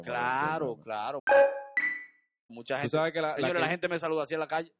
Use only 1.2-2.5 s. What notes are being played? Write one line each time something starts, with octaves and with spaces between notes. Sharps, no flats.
C#5 G#5 G6
B6 C#7